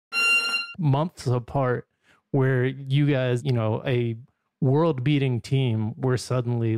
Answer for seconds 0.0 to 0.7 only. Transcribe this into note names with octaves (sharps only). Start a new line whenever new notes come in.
F6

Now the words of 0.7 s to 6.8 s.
months apart where you guys you know a world beating team were suddenly